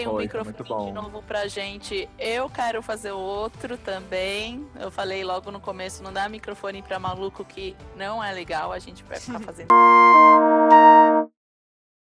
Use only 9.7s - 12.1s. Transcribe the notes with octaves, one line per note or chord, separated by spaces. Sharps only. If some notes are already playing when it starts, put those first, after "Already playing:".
Already playing: A#3 F4 C6
A#3 D#4
A#5